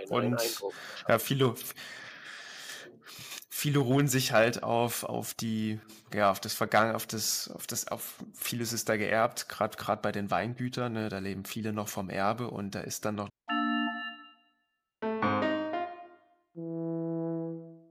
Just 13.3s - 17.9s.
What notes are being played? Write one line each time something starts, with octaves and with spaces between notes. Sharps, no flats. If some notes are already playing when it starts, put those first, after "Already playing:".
A#3 D4 E6 A6 F7
A3
G#2 C4
D#4
F4
E3